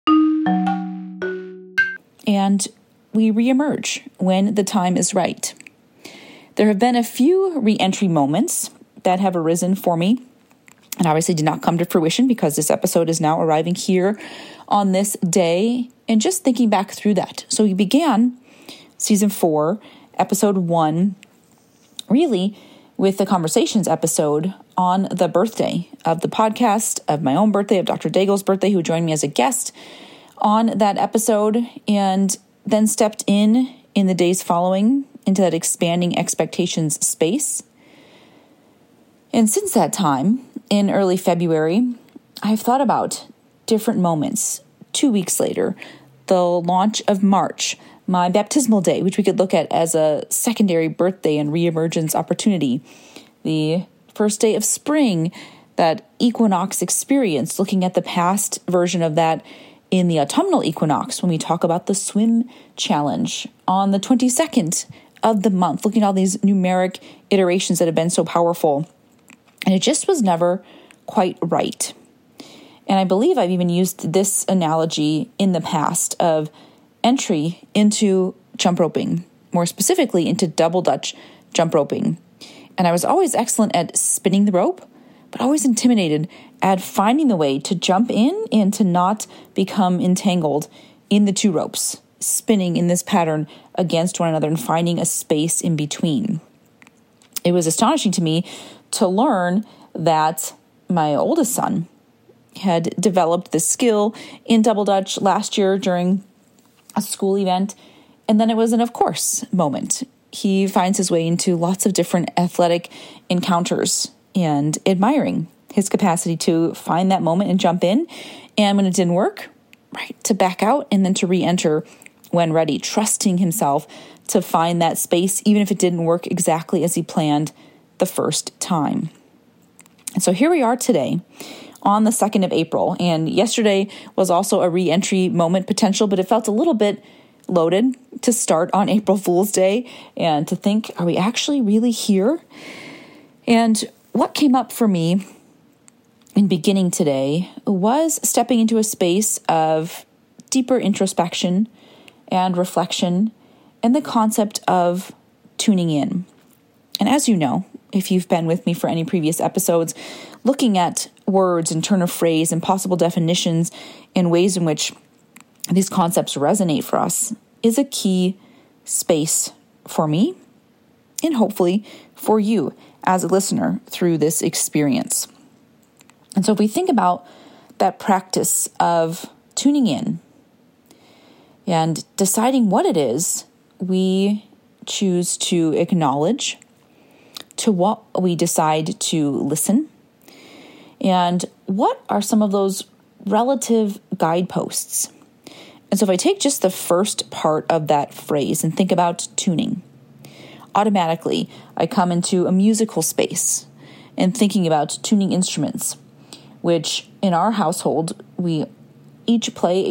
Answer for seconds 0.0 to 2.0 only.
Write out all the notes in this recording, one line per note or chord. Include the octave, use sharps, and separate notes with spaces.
D#4
F#3
G5
F#4
G6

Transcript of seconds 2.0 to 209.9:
and we reemerge when the time is right. There have been a few reentry moments that have arisen for me, and obviously did not come to fruition because this episode is now arriving here on this day. And just thinking back through that. So we began season four, episode one, really with the conversations episode on the birthday of the podcast, of my own birthday, of Dr. Daigle's birthday, who joined me as a guest on that episode, and then stepped in in the days following into that expanding expectations space. And since that time, in early February, I've thought about different moments. Two weeks later, the launch of March, my baptismal day, which we could look at as a secondary birthday and reemergence opportunity, the first day of spring, that equinox experience, looking at the past version of that in the autumnal equinox when we talk about the swim challenge on the 22nd of the month, looking at all these numeric iterations that have been so powerful. And it just was never quite right. And I believe I've even used this analogy in the past of entry into jump roping, more specifically into double Dutch jump roping. And I was always excellent at spinning the rope, but always intimidated at finding the way to jump in and to not become entangled in the two ropes, spinning in this pattern against one another and finding a space in between. It was astonishing to me to learn that my oldest son had developed this skill in double dutch last year during a school event. And then it was an of course moment. He finds his way into lots of different athletic encounters and admiring his capacity to find that moment and jump in. And when it didn't work, right, to back out and then to re enter when ready, trusting himself to find that space, even if it didn't work exactly as he planned the first time. And so here we are today on the 2nd of April. And yesterday was also a re entry moment potential, but it felt a little bit loaded to start on April Fool's Day and to think, are we actually really here? And what came up for me in beginning today was stepping into a space of deeper introspection and reflection and the concept of tuning in. And as you know, if you've been with me for any previous episodes, looking at words and turn of phrase and possible definitions and ways in which these concepts resonate for us is a key space for me and hopefully for you as a listener through this experience. And so, if we think about that practice of tuning in and deciding what it is we choose to acknowledge, to what we decide to listen, and what are some of those relative guideposts? And so, if I take just the first part of that phrase and think about tuning, automatically I come into a musical space and thinking about tuning instruments, which in our household we each play